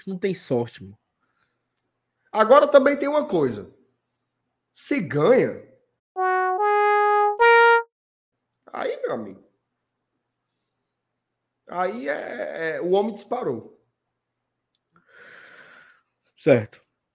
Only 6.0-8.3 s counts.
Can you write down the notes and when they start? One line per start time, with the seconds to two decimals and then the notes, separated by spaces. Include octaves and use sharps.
6.18 F#4
6.59 G#4
7.40 A#4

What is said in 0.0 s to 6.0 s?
Não tem sorte, mano. Agora também tem uma coisa. Se ganha,